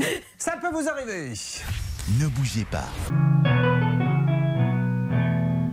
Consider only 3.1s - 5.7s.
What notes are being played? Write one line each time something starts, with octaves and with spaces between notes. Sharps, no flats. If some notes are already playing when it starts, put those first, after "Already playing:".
Already playing: C#3 E3 C#4
E2 B2 B3 C#5
B4
A4
C#3 E3 C#4 F#4
E4
B2 F#3 B3
E2 B2 A3